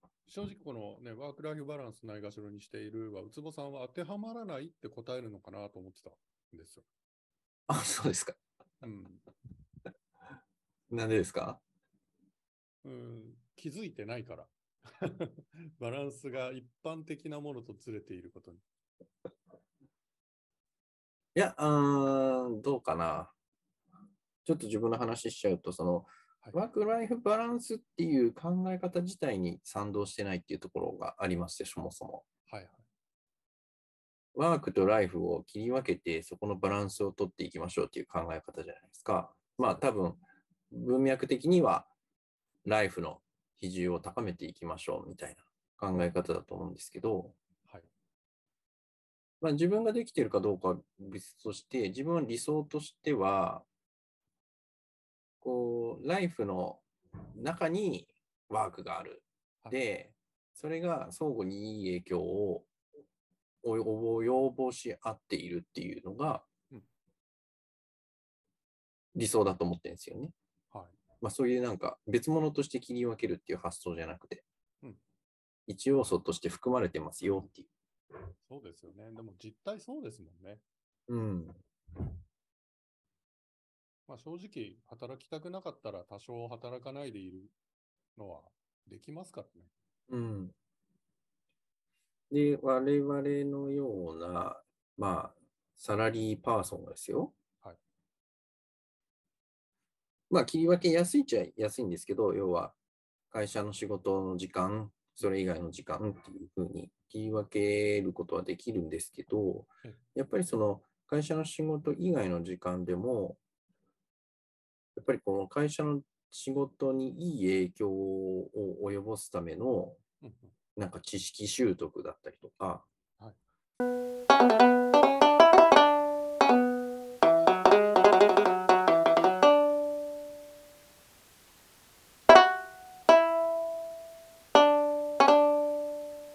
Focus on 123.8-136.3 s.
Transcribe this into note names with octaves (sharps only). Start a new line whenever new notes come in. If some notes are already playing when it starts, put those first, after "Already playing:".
Already playing: B3
C#4
B3
A3
B3
D4
C#4
D4
E4
F#4
E4
C#4
D4
C#4
B3
E3
F#3
F#3
G#3
F#3
G#3
F#3
G#3
F#3
G#3
F#3
F#3
E3
E3
E3
F#3
D4
E4
F#4
E4
D4
C#4
D4